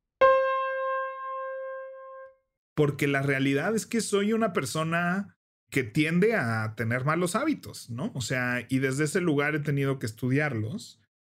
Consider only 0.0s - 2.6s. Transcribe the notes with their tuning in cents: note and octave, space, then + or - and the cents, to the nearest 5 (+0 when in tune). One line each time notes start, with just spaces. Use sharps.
C5 +20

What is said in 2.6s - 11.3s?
Porque la realidad es que soy una persona que tiende a tener malos hábitos, ¿no? O sea, y desde ese lugar he tenido que estudiarlos.